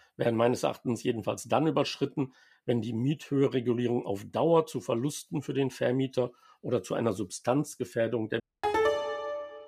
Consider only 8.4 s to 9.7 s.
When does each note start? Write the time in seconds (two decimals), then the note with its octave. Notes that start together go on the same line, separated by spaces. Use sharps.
8.63 G#4
8.74 A4
8.85 D5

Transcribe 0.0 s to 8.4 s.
werden meines Erachtens jedenfalls dann überschritten, wenn die Miethöheregulierung auf Dauer zu Verlusten für den Vermieter oder zu einer Substanzgefährdung der